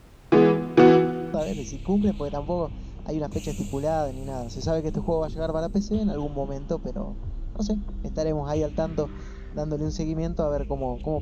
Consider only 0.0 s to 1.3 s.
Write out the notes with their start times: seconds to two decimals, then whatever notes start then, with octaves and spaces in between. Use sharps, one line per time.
0.32 E3 G#3 B3
0.77 E3 B3 F#4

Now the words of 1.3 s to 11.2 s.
a ver si cumplen, porque tampoco hay una fecha estipulada ni nada. Se sabe que este juego va a llegar para PC en algún momento, pero no sé, estaremos ahí al tanto dándole un seguimiento a ver cómo, cómo